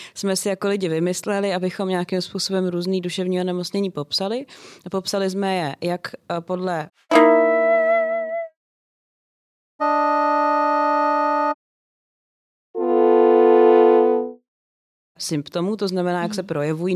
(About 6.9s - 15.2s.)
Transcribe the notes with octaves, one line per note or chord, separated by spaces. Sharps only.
A#3 D#4 E4 E5
D4 D#5
B3 F4 A4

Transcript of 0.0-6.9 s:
jsme si jako lidi vymysleli, abychom nějakým způsobem různý duševní onemocnění popsali. Popsali jsme je jak podle